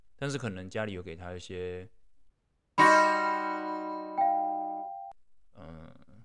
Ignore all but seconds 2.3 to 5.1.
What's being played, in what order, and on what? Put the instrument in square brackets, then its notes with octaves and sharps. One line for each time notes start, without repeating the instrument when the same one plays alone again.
[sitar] G3 D#4 F#4 [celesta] B5 C6 A#6
[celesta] F5 G5